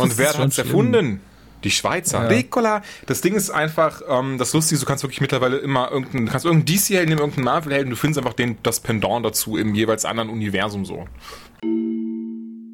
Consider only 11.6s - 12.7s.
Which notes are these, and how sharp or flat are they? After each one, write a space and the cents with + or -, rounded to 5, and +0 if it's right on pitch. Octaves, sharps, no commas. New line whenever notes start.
A#3 -45 E4 +0 G4 +0